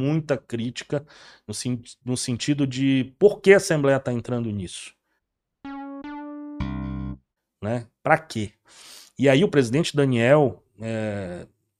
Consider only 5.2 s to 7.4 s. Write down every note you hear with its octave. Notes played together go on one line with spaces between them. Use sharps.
C#4
D4
C2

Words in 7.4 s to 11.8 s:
Né? Para quê? E aí o presidente Daniel, é,